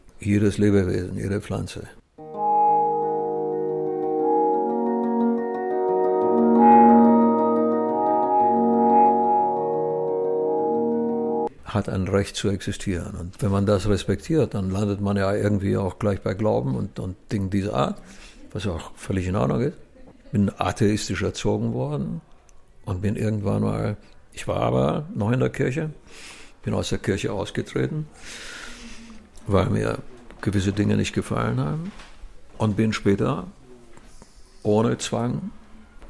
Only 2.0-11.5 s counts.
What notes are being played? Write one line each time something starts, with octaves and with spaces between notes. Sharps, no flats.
D#3
G#3
G#3
D#3
G#3
F#4
D#3
D#3
F#4
D#3
D#3
D#3
C#4
F#3
A#3
A#3
F#4
A#3
A#3
F#4
F#4
D#4
F#3
D#4
A#2
A#3
C#4
A#2
D#4
D#4
A#3
D#4
D#4
F#4
C#3
D#4
C#4
A#2
F#3
C#4
C#4
C#4
C#4
D#3
D#3
D#3
F#3
D#3
D#4
G#3
A#2
A#2
F#4
D#3
G#3